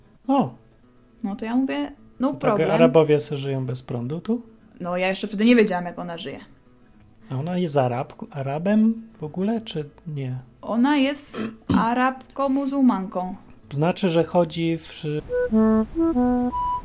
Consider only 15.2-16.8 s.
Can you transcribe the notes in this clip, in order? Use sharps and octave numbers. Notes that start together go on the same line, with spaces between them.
B4
A3
E4
B3
B5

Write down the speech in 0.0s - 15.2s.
O, No to ja mówię, no tak problem. Arabowie se żyją bez prądu tu? No ja jeszcze wtedy nie wiedziałam, jak ona żyje. A ona jest Arab, Arabem w ogóle, czy nie? Ona jest arabką muzułmanką. Znaczy, że chodzi w